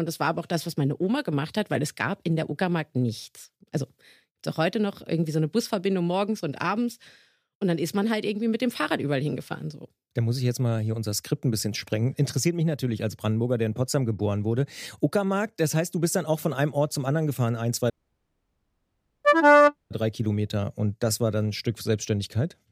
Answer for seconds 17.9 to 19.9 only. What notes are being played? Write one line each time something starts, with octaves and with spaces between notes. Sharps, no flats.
D5
E4
D4